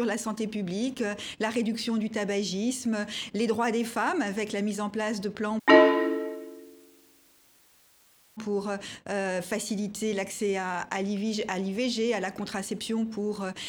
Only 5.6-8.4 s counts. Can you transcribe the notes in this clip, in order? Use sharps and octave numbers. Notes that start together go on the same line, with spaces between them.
C#4 E4 F4 A4 D#5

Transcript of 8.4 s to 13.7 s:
pour euh, faciliter l'accès à, l'IVG, à la contraception pour euh,